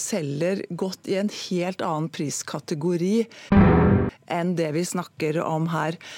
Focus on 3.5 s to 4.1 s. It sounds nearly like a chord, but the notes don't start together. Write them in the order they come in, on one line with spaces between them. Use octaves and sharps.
G3 E2 G2 B2